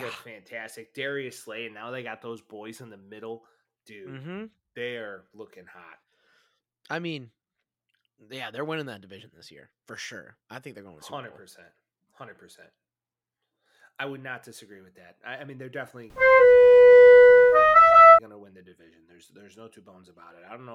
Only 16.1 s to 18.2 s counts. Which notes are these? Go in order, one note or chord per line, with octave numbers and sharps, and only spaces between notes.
C5
B4
D#5
E5
E5